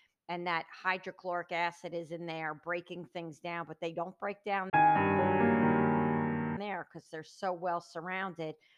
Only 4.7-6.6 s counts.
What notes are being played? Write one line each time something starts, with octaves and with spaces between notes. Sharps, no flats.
D#3 G#5
G2
F#3
A#3
D#3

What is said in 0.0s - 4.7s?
and that hydrochloric acid is in there breaking things down, but they don't break down